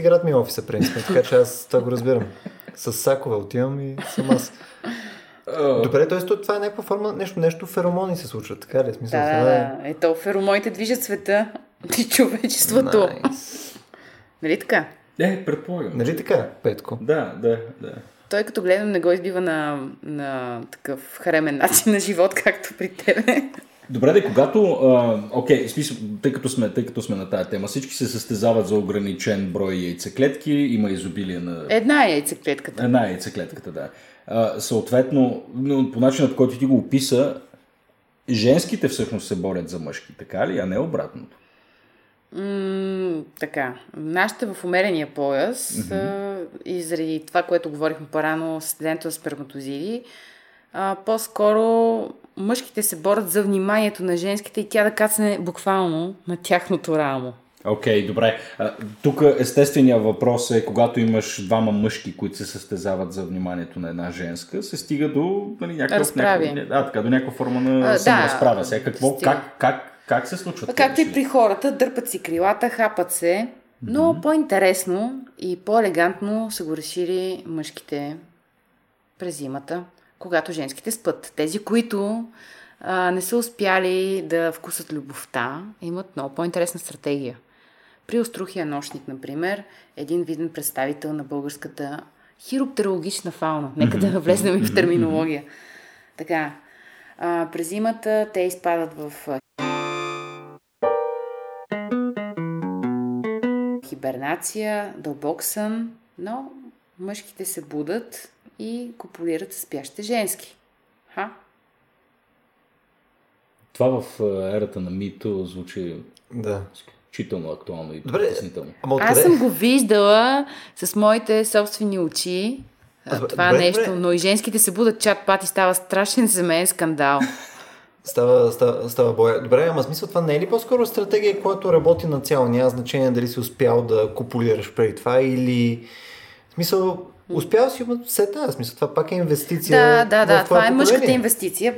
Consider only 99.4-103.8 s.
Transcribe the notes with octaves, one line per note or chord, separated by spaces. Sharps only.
D3 C4 F4 A4 D6 D#6
A#4 B4 D5 G5 D6
G#3
B3
G#3
E3
F#2
B2
A3
B3